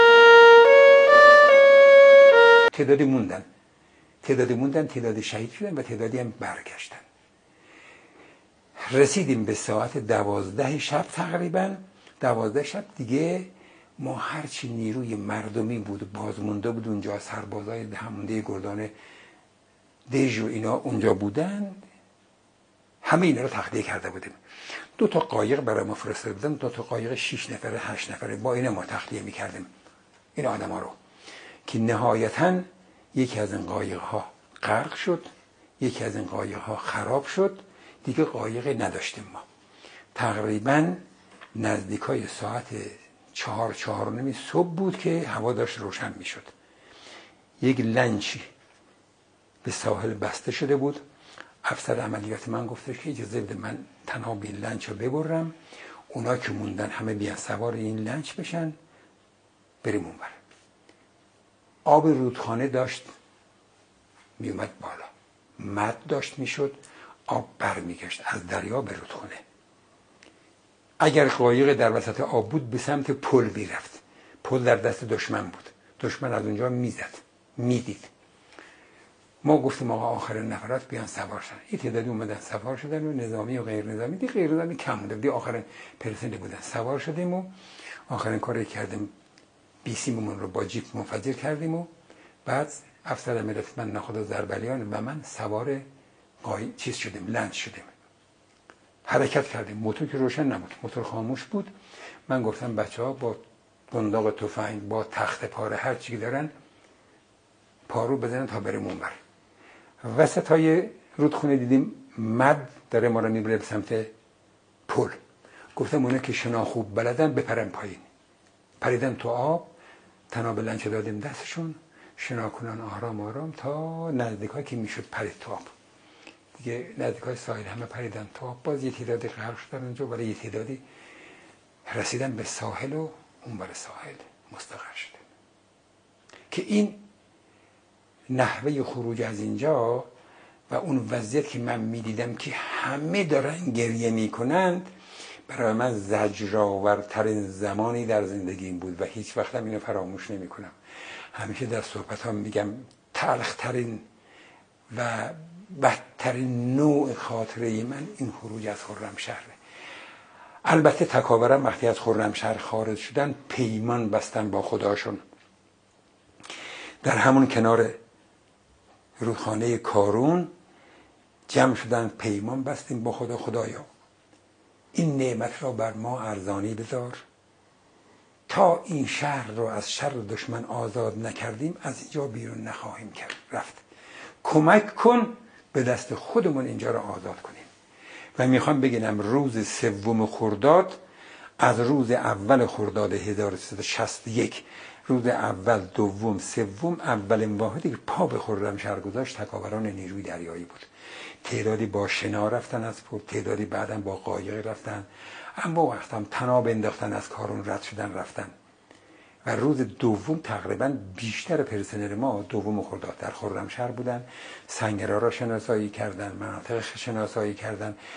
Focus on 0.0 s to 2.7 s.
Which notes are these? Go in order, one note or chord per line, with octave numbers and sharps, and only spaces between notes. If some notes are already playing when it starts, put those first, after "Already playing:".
Already playing: A#4
C#5
D5
C#5
A#4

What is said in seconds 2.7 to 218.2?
تعدادی موندن. تعدادی موندن تعدادی شهید شدن و تعدادی هم برگشتن. رسیدیم به ساعت دوازده شب تقریبا. دوازده شب دیگه ما هرچی نیروی مردمی بود بازمونده بود اونجا سربازای همونده گردان دژ و اینا اونجا بودن همه اینا رو تخلیه کرده بودیم. دو تا قایق برای ما فرستاده بودن دو تا قایق شیش نفره هشت نفره با اینا ما تخلیه می‌کردیم. این آدم ها رو. که نهایتا یکی از این قایق ها غرق شد یکی از این قایق ها خراب شد دیگه قایق نداشتیم ما. تقریبا نزدیک های ساعت چهار چهار نمی صبح بود که هوا داشت روشن می شد یک لنچی به ساحل بسته شده بود. افسر عملیات من گفته که اجازه بده من تنها به این لنچ رو ببرم. اونا که موندن همه بیان سوار این لنچ بشن بریم اونور. آب رودخانه داشت میومد بالا. مد داشت می‌شد آب برمیگشت از دریا به رودخانه. اگر قایق در وسط آب بود به سمت پل می‌رفت. پل در دست دشمن بود. دشمن از اونجا می‌زد می‌دید. ما گفتیم آقا آخر نفرات بیان سوار شدن این تعدادی اومدن سوار شدن و نظامی و غیر نظامی. دی غیر نظامی کم بوده. دی آخرین پرسنل بودن. سوار شدیم و آخرین کاری کردیم بیسیممون رو با جیپ منفجر کردیم و بعد افسر ملت من نخدا زربلیان و من سوار قای چیز شدیم لند شدیم. حرکت کردیم. موتور که روشن نبود. موتور خاموش بود. من گفتم بچه ها با بنداق تفنگ با تخت پاره هر چی دارن پارو بزنن تا بریم اونور وسط های رودخونه دیدیم مد داره ما رو می‌بره به سمت پل. گفتم اونه که شنا خوب بلدن بپرن پایین. پریدن تو آب تناب لنچه دادیم دستشون. شنا کنن آرام آرام تا نزدیک که می‌شد پرید تو آب. دیگه نزدیک ساحل همه پریدن تو. باز یه تعدادی غرق شدن اونجا برای یه تعدادی رسیدن به ساحل و اون برای ساحل مستقر شده. که این نحوه خروج از اینجا و اون وضعیت که من می‌دیدم که همه دارن گریه می‌کنند برای من زجرآورترین زمانی در زندگیم بود و هیچ وقتم اینو فراموش نمی کنم همیشه در صحبت ها میگم تلخترین و بدترین نوع خاطره من این خروج از شهره. البته تکاورم وقتی از شهر خارج شدن پیمان بستن با خداشون. در همون کنار رودخانه کارون جمع شدن پیمان بستیم با خدا خدایا. این نعمت را بر ما ارزانی بذار. تا این شهر را از شر دشمن آزاد نکردیم از اینجا بیرون نخواهیم کرد. رفت. کمک کن به دست خودمون اینجا را آزاد کنیم. و می‌خوام بگم روز سوم خرداد از روز اول خرداد 1361 روز اول دوم سوم اولین واحدی که پا به خرمشهر گذاشت تکاوران نیروی دریایی بود. تعدادی با شنا رفتن از پول تعدادی بعدا با قایق رفتن اما وقتم تناب انداختن از کارون رد شدن رفتن. و روز دوم تقریبا بیشتر پرسنل ما دوم خرداد در خرمشهر بودن. سنگرها را شناسایی کردن مناطق شناسایی کردن.